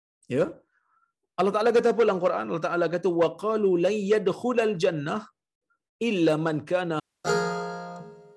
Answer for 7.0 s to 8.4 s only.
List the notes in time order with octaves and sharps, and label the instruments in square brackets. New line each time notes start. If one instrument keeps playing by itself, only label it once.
[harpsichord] F3 G#3 G#4 A#4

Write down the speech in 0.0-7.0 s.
Ya, Allah Ta'ala kata apa dalam Quran? Allah Ta'ala kata, وَقَالُوا لَنْ يَدْخُلَ الْجَنَّةِ إِلَّا مَنْ كَانَ